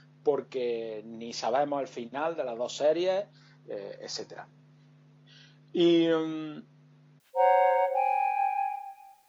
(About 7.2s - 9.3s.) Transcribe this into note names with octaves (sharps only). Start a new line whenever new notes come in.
C5 C#5 F#5 A#5
G5 G#5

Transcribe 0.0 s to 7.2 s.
porque ni sabemos el final de las dos series, eh, etcétera. Y mm,